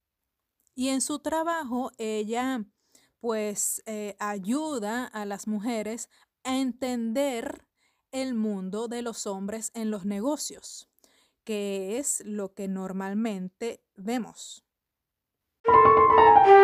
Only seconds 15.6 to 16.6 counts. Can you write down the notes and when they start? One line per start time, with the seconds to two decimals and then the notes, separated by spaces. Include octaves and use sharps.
15.65 A#4 B5
15.73 A4 C6
15.85 C#6
15.97 C6
16.09 A4 B5
16.18 A#5
16.26 G#5
16.36 G5
16.45 G4